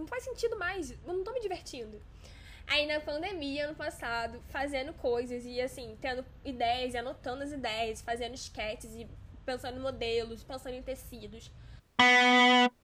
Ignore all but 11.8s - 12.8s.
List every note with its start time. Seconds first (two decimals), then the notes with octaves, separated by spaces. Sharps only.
11.99 B3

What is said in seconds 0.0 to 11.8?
Não faz sentido mais. Eu não tô me divertindo. Aí na pandemia, ano passado, fazendo coisas e assim, tendo ideias anotando as ideias, fazendo esquetes e pensando em modelos, pensando em tecidos.